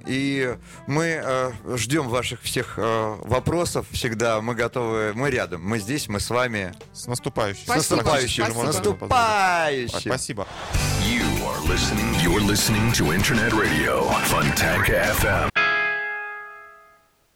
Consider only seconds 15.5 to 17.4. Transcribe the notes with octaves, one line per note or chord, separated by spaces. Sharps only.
G#4 E5 F5 G#5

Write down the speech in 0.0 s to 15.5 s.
И мы э, ждем ваших всех э, вопросов всегда. Мы готовы, мы рядом. Мы здесь, мы с вами. С наступающим. Спасибо. С наступающим. Спасибо. Наступающим. Спасибо. You are listening, you're listening to Internet Radio, Fontanka FM.